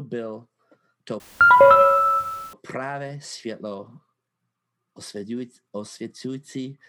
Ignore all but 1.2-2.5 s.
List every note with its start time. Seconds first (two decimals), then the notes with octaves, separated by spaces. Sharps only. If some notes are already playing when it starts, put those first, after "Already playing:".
1.41 F6
1.51 B5
1.61 C#5
1.71 E6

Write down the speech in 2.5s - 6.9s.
právě světlo osvěcující